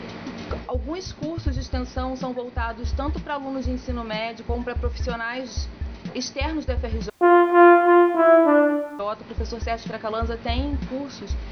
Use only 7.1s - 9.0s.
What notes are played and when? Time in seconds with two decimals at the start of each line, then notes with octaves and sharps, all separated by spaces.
7.21 F4
7.52 F4
7.84 F4
8.15 E4
8.46 D4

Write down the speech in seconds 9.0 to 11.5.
O professor Sérgio Fracalanza tem cursos